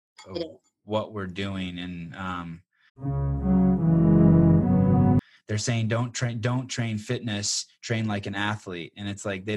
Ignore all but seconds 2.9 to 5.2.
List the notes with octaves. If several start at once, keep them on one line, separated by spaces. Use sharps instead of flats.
C#2 C#3
C#3 F#3
F#1 F#2 C#3 E3 G#3
G#1 F#2 C#3 F#3 B3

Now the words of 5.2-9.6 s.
they're saying don't train, don't train fitness, train like an athlete, and it's like they